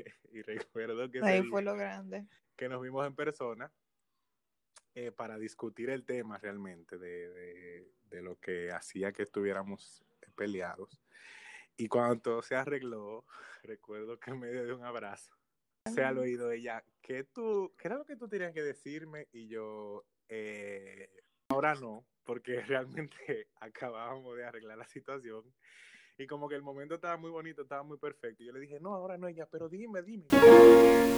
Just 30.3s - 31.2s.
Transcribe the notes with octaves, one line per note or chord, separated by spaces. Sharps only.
A#3 C#4 F4 A#4 C#5